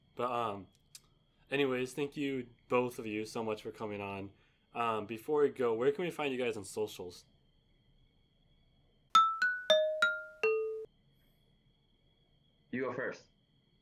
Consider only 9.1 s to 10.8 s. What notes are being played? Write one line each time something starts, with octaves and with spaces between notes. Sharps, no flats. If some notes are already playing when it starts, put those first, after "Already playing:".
E6
F#6
D#5
F6
A4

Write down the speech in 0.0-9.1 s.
But um, anyways, thank you both of you so much for coming on. Um, before we go, where can we find you guys on socials?